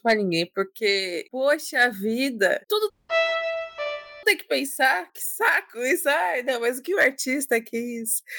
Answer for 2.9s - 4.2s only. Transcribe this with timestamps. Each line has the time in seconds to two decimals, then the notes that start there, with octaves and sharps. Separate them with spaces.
3.11 E5
3.78 D5